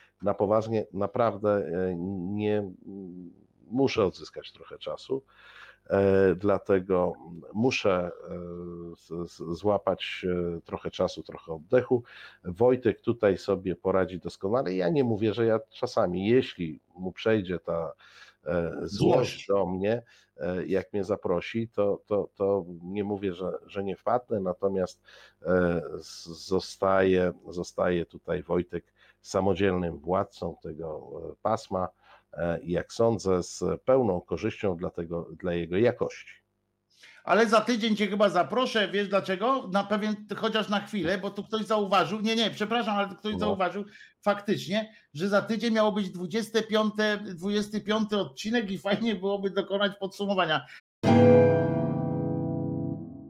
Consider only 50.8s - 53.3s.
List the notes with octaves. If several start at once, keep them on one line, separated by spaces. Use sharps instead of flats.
E2 G#2 C#3 E3 A#3 G5